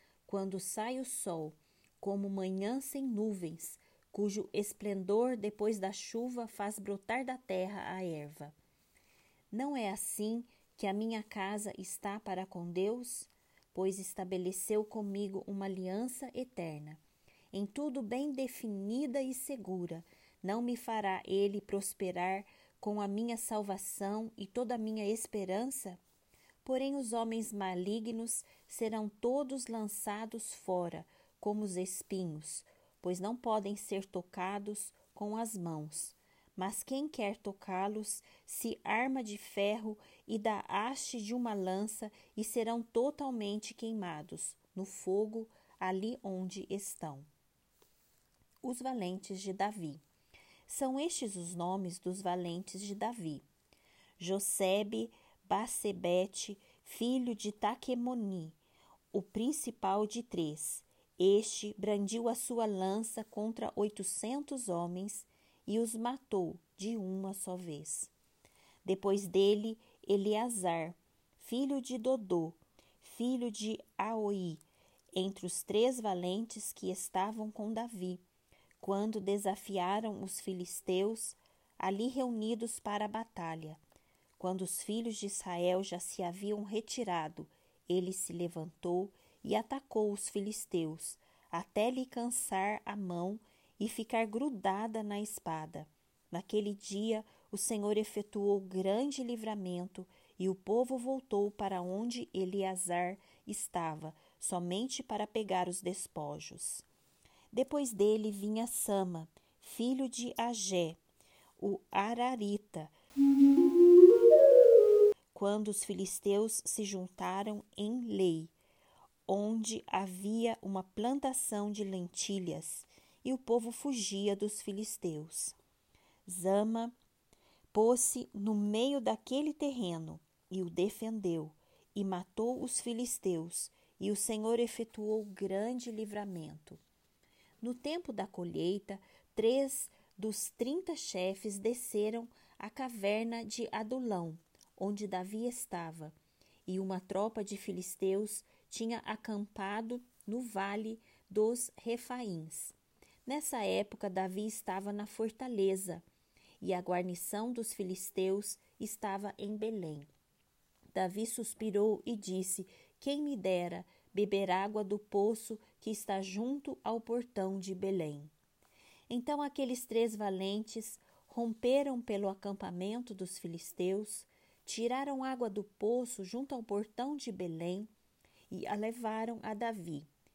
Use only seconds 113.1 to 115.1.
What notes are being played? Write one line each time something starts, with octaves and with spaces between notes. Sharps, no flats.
C#4
C#4
F4
F4
F#4
A#4
D#5
C#5
B4
A#4
G#4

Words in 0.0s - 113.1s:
quando sai o sol, como manhã sem nuvens, cujo esplendor depois da chuva faz brotar da terra a erva. Não é assim que a minha casa está para com Deus? Pois estabeleceu comigo uma aliança eterna. Em tudo bem definida e segura, não me fará ele prosperar com a minha salvação e toda a minha esperança? Porém, os homens malignos serão todos lançados fora, como os espinhos, pois não podem ser tocados com as mãos. Mas quem quer tocá-los se arma de ferro e da haste de uma lança e serão totalmente queimados no fogo ali onde estão. Os valentes de Davi. São estes os nomes dos valentes de Davi: Josebe Bacebete, filho de Taquemoni, o principal de três. Este brandiu a sua lança contra oitocentos homens e os matou de uma só vez. Depois dele, Eleazar, filho de Dodô, filho de Aoi, entre os três valentes que estavam com Davi, quando desafiaram os filisteus ali reunidos para a batalha. Quando os filhos de Israel já se haviam retirado, ele se levantou e atacou os filisteus, até lhe cansar a mão e ficar grudada na espada. Naquele dia, o Senhor efetuou grande livramento e o povo voltou para onde Eleazar estava, somente para pegar os despojos. Depois dele vinha Sama, filho de Agé, o Ararita,